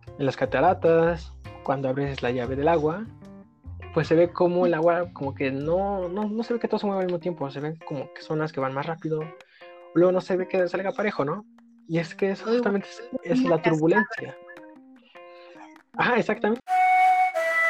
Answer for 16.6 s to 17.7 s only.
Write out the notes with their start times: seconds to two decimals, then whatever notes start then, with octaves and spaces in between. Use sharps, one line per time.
16.69 F#5
17.35 E5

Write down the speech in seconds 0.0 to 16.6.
En las cataratas, cuando abres la llave del agua, pues se ve como el agua, como que no, no, no se ve que todo se mueve al mismo tiempo, se ven como que zonas que van más rápido, luego no se ve que salga parejo, ¿no? Y es que eso justamente es, la turbulencia. Ajá, exactamente.